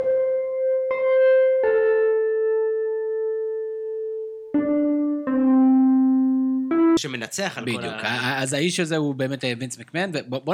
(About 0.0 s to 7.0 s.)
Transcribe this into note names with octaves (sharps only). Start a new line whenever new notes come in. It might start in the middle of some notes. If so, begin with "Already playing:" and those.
Already playing: C5
C5
A4
D4
C4
E4